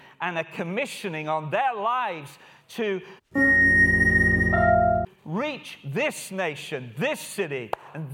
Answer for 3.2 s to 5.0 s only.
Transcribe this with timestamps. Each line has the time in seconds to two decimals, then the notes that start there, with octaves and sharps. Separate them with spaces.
3.35 A1 F2 C#4 A#6
4.53 E5 F5